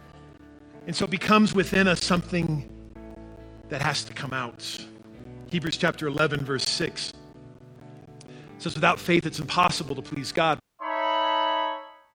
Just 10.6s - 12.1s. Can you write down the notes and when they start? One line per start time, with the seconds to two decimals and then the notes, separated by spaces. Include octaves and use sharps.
10.82 D#4 C#5 E5 A5 B5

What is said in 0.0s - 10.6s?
And so it becomes within us something that has to come out. Hebrews chapter 11, verse 6 says, Without faith, it's impossible to please God.